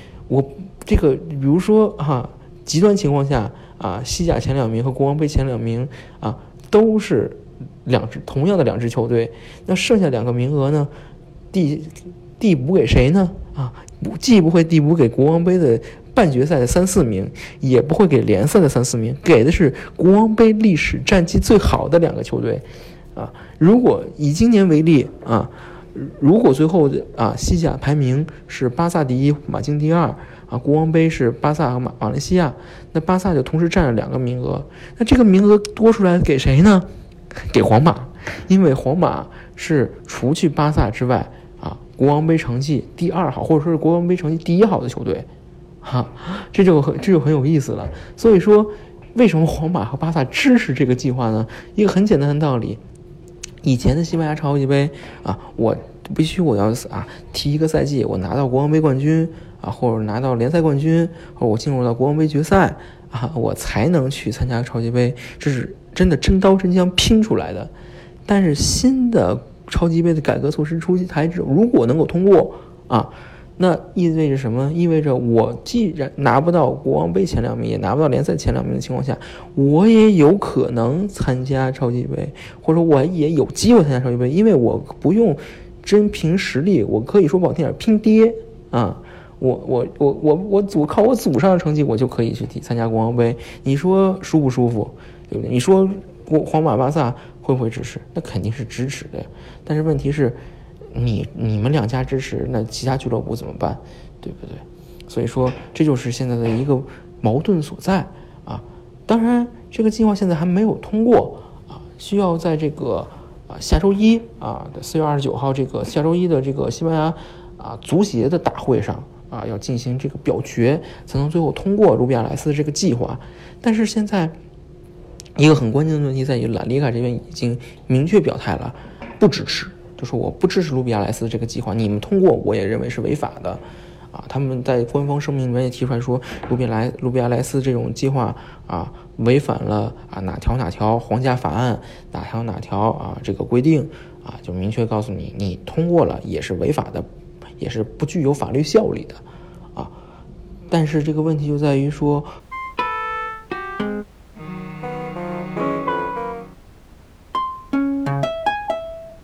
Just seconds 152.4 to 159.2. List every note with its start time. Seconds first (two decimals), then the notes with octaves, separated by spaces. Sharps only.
152.52 C6
152.79 A4 B4
153.52 F#4 G4
153.80 G#3 C4
154.37 D#3 F#3
154.83 B3
155.16 F3
155.56 E3 G#3 C#4
155.87 F2 B4
156.16 A#3
157.35 C6
157.73 C#4
158.06 C#3
158.23 E5
158.46 G#5
158.70 E5